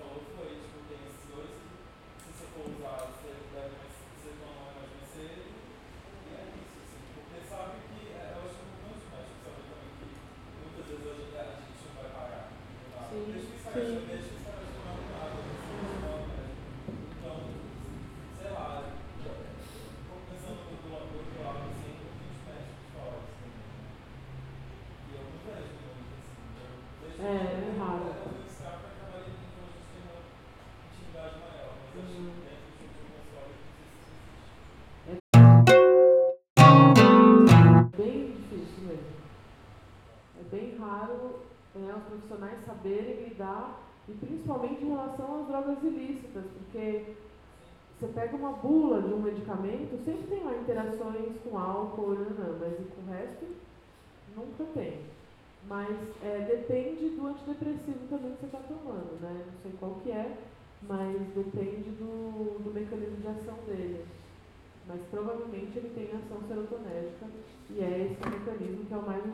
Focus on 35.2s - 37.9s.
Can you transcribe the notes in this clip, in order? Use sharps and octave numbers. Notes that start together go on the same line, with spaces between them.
A#2 E3
F#4 C5
C3 D#3 C#4
G3 A3 B3
F#2 A#2 E3